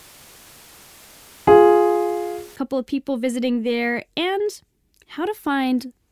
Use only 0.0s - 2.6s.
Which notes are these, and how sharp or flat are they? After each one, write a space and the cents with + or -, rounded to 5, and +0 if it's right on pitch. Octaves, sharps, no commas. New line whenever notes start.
F4 +5 G#4 +0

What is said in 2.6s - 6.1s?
couple of people visiting there and how to find